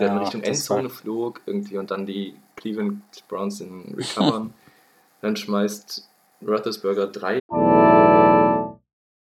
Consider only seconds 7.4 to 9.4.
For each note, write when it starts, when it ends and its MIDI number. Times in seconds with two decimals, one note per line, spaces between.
7.53 8.69 35
7.53 8.69 40
7.53 8.69 45
7.53 8.69 64
7.53 8.69 74
7.53 8.69 81